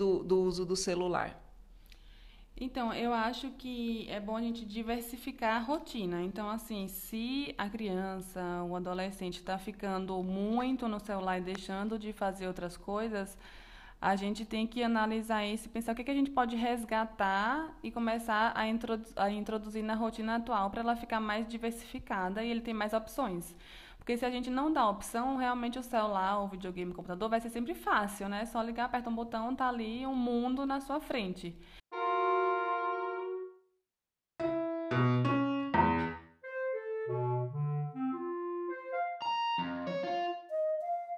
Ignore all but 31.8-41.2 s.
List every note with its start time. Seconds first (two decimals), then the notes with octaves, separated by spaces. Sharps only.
31.93 F4 F#4 A#4
34.40 E4
34.91 B2
35.25 C#4
35.74 E2
36.43 C5
36.74 A4
37.07 B2
37.50 D3
37.95 C4
38.13 F4
38.69 C5
38.93 F5
39.22 A#5
39.58 F2
39.87 C#5
40.04 F4
40.50 D#5
40.81 F5